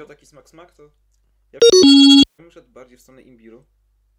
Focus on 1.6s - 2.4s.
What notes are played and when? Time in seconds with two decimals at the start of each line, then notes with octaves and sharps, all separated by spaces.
1.62 A#4
1.72 F#4
1.83 C#4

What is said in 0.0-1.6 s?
o taki smak smak, to ja